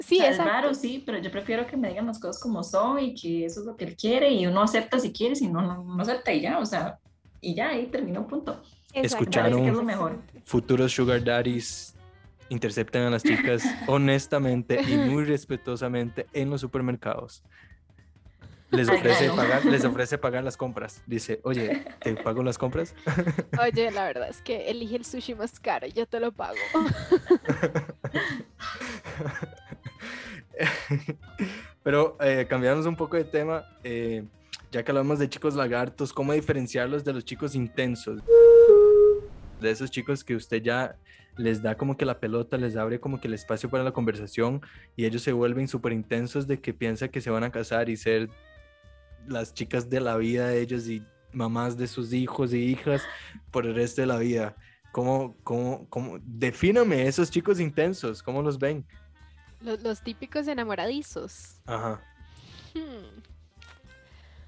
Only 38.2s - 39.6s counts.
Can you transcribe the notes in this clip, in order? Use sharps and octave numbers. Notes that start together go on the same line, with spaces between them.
A#4
G#4